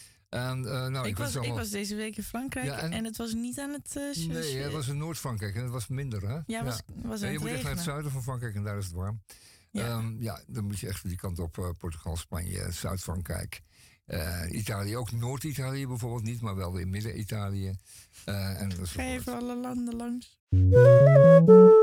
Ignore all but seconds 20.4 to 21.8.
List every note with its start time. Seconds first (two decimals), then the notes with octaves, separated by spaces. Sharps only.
20.52 F#2
20.73 B2 B4
20.85 C#5
21.00 C#3
21.06 E5
21.15 C#5
21.24 E3
21.47 F#3 A4